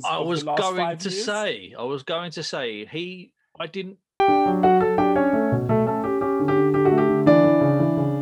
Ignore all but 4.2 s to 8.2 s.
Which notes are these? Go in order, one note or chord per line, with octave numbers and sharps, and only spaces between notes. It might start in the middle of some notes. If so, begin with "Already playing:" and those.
Already playing: G4 G5
D4
F#3
F#3 F#4 F#5
F#3 A4 A5
D4 G4 G5
C#4 C#5
A3
B2
B2 A3 A4
A3 C#4 A4
C#4 G4
C#4 G4
D3
G4
D3
D3 G4
F#4
A3
G4
D3
E3 D4 D5
E3
C#3
E3
C#3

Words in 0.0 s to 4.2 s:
I of was the last going to years. say, I was going to say, he, I didn't,